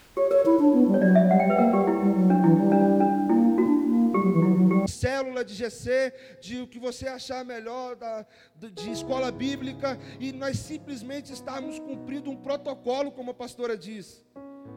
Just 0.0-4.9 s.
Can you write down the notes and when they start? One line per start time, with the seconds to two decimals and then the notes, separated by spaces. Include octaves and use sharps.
0.17 G4 C#5
0.31 A#4 C#5
0.46 E4
0.59 D4
0.73 B3
0.88 G3
0.94 C#5
1.02 F#3 D5
1.15 E5
1.30 G3 F#5
1.40 G5
1.44 G3
1.50 B4
1.58 A#3 A#4
1.73 G3 G4
1.87 E4
2.01 G3
2.15 F#3
2.30 D4
2.44 E3 E4
2.57 G3
2.72 D4
3.01 D4
3.29 A#3 E4
3.58 A#3 F#4
3.67 D4
3.86 A#3
4.14 G3 G4
4.23 F#3
4.34 E3
4.42 F#3 E4
4.57 F#3
4.71 G3 G4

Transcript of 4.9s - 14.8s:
célula, de GC, de o que você achar melhor, da, de escola bíblica, e nós simplesmente estarmos cumprindo um protocolo, como a pastora diz.